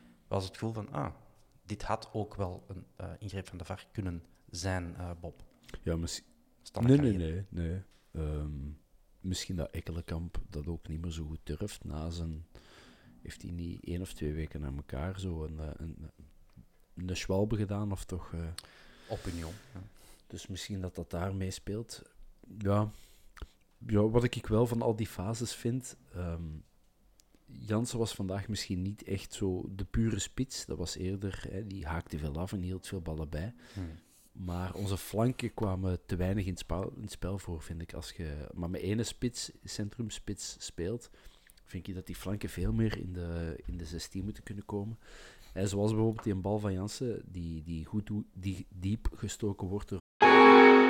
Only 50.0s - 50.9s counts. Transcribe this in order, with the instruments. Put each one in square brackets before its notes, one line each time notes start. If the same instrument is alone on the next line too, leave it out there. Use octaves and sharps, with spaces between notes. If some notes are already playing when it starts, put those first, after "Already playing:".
[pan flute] C4 [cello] F#4 [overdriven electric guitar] G#4 A#4 [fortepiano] G#5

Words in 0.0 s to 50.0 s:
was het gevoel van, ah, dit had ook wel een uh, ingreep van de VAR kunnen zijn, uh, Bob. Ja, misschien... Nee, nee, nee, nee. Um, misschien dat Ekkelenkamp dat ook niet meer zo goed durft na zijn... Heeft hij niet één of twee weken na elkaar zo een, eh, een, een, een schwalbe gedaan, of toch... Uh... Op Union, ja. Dus misschien dat dat daar meespeelt. Ja, ja, wat ik wel van al die fases vind. Um, Jansen was vandaag misschien niet echt zo de pure spits. Dat was eerder, hè, die haakte veel af en hield veel ballen bij. Hmm. Maar onze flanken kwamen te weinig in het, spel, in het spel voor, vind ik. Als je maar met ene spits, centrumspits speelt, vind ik dat die flanken veel meer in de, in de 16 moeten kunnen komen. Zoals bijvoorbeeld die een bal van Jansen, die, die goed die diep gestoken wordt door